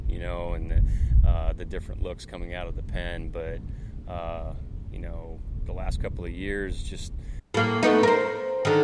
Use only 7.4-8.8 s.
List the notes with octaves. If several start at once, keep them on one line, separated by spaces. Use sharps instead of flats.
A2 A#3
A3 B3 D#4
A#4 C5
D3 D#3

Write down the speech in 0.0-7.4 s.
You know, and the, uh, the different looks coming out of the pen, but uh, you know, the last couple of years, just